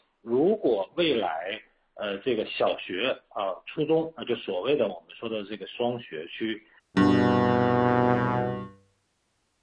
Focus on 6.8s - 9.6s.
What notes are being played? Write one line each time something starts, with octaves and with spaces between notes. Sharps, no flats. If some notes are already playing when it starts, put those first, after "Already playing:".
C2 G2 B2